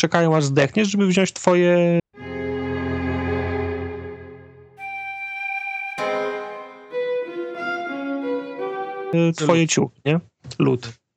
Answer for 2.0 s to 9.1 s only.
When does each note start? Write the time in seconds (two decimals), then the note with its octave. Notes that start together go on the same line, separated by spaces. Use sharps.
2.17 F2 C3 G#4
4.78 G5
5.98 G#3 B3 C4 C6
6.91 B4
7.25 F4
7.57 F5
7.89 C#4
8.22 B4
8.59 G4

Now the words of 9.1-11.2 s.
twoje ciuchy, nie? Lód.